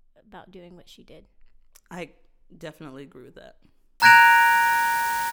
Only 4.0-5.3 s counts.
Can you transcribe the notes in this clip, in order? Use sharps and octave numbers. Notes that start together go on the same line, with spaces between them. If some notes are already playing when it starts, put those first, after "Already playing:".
A#5 F#6 G#6 A#6 D7 F7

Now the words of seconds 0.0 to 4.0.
about doing what she did. I definitely agree with that.